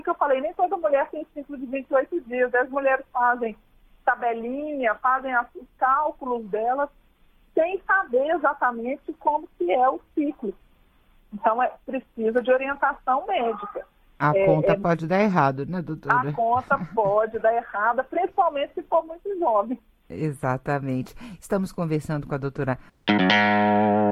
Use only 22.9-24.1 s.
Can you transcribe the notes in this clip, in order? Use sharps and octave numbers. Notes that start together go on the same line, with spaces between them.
G#2
F#2
G#2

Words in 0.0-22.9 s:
que eu falei, nem toda mulher tem ciclo de 28 dias. As mulheres fazem tabelinha, fazem os cálculos delas sem saber exatamente como que é o ciclo. Então, é, precisa de orientação médica. A é, conta é, pode dar errado, né, doutora? A conta pode dar errada, principalmente se for muito jovem. Exatamente. Estamos conversando com a doutora